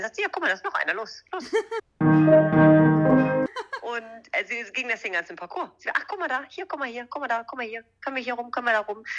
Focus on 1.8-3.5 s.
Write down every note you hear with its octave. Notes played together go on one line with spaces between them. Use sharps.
D#3
D#4
D#3
D#3
C4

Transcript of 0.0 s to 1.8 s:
Und sagt sie, ja, guck mal, da ist noch einer, los, los.